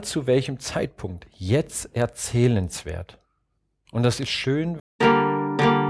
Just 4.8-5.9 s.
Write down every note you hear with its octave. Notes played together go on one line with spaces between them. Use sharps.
D3 G3 A#3 A#4
D3 G3 A#3